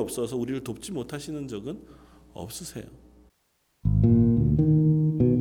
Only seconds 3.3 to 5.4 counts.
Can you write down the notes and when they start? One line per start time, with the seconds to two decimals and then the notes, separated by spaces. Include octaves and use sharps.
3.85 G#1
4.03 A#2
4.37 D2
4.59 D#3
5.20 B2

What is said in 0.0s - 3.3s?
없어서 우리를 돕지 못하시는 적은 없으세요.